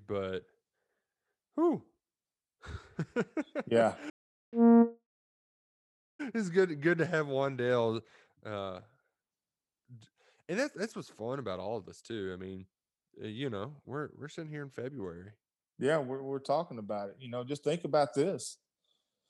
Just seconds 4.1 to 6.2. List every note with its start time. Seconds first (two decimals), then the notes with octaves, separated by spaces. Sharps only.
4.55 A#3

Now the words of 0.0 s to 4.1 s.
But, who? Yeah.